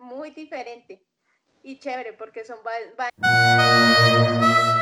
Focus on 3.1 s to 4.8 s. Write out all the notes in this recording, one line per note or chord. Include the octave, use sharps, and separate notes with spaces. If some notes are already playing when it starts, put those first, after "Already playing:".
A#2 F#5
D#5
E5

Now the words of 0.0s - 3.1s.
muy diferente y chévere porque son va,